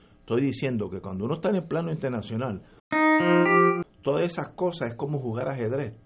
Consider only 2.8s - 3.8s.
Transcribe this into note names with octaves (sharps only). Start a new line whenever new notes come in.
D#4
F3
G4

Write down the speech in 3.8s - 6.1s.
todas esas cosas es como jugar ajedrez.